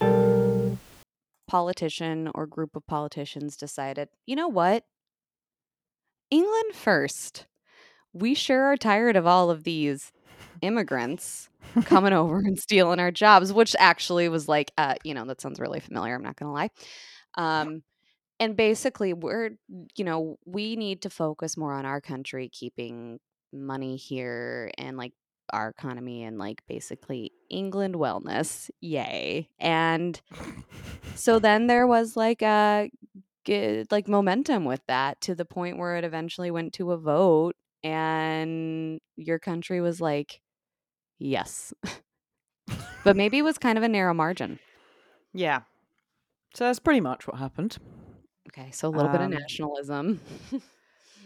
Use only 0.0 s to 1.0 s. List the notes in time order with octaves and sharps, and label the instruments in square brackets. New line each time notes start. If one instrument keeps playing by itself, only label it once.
[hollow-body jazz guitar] B1 G3 A4 [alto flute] A#4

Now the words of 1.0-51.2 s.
politician or group of politicians decided, you know what? England first. We sure are tired of all of these immigrants coming over and stealing our jobs, which actually was like, uh, you know, that sounds really familiar. I'm not going to lie. Um, and basically, we're, you know, we need to focus more on our country, keeping money here and like our economy and like basically England wellness. Yay. And so then there was like a good, like momentum with that to the point where it eventually went to a vote and your country was like, yes. but maybe it was kind of a narrow margin. yeah. So that's pretty much what happened. Okay, so a little bit of Um, nationalism.